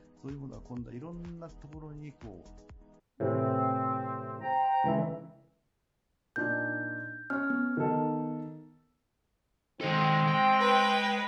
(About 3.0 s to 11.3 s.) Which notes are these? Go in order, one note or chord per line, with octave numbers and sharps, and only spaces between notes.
A2 C3 E3 C4
C5 G5 A#5
C#2 E3 E5
A#2 D4 D#4 G6
C#4 F6
B3
D#3 A4
D#3 G#3 C4 A4
G5
B4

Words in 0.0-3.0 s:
そういうものは今度はいろんなところにこ